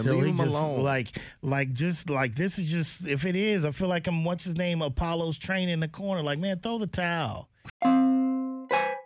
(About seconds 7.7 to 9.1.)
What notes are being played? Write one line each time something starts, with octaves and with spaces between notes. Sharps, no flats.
C4 F5
B4 C5 G#5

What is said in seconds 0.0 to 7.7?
Until Leave him just, alone. Like, like just like this is just if it is, I feel like I'm what's his name, Apollo's train in the corner. Like, man, throw the towel.